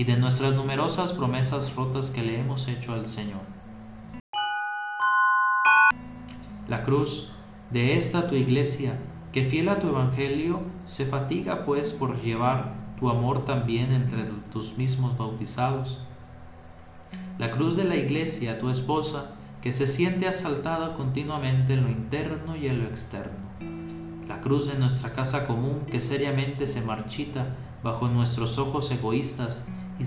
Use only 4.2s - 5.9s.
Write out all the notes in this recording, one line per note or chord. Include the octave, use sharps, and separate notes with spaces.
G#5 D#6 F#6 F#7
C6 F#6
A5 C#6 F#6 D#7